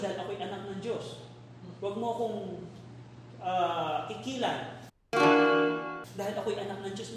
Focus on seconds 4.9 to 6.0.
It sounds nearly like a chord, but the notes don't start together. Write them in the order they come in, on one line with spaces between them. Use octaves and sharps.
A#3 F#4 D4 E3